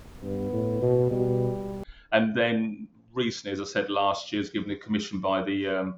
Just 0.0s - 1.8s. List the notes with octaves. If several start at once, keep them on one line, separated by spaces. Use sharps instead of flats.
G2 B3
A2
B2
B2 G3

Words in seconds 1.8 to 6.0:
And then recently, as I said last year, was given a commission by the um,